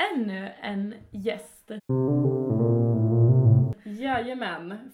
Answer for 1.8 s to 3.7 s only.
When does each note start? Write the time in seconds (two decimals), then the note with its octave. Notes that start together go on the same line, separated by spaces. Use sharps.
1.89 C3
2.08 D3
2.25 C3
2.50 A2
2.59 A#2
2.93 A2
3.11 A#2
3.28 C3
3.46 A2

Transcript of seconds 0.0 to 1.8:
ännu en gäst.